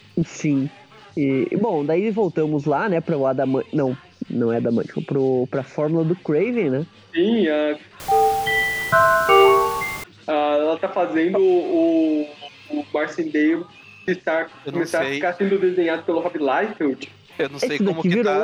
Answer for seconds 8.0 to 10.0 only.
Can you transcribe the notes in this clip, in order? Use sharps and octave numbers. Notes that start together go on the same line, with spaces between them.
A4 G5
B6 G7
E5 C6 E6 F#6 G6
G4 A#4 G5 D6 C#7 F7
A5 C#6
C7